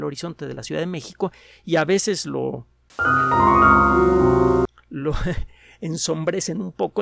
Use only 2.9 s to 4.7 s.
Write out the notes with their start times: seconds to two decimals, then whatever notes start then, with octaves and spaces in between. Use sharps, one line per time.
2.99 F6
3.05 C3 D#6 F#6
3.31 C#2 A#5
3.40 C6
3.47 C#6
3.55 D#6
3.62 C#2 C#6 F6
3.91 F#3
4.19 C3